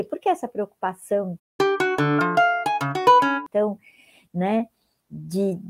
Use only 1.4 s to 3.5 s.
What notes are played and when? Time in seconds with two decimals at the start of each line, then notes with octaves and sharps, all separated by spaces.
1.60 G4
1.80 F#4
1.98 D3
2.21 F3
2.37 F5
2.66 G#5
2.81 C#3
2.95 F#4
3.07 B4
3.22 C#4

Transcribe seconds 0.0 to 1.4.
Por que essa preocupação,